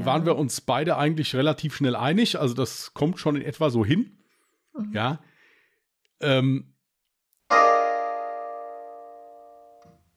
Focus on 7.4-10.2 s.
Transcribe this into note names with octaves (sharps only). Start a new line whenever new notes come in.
D4 F4 G4 G#4 A#4 D#5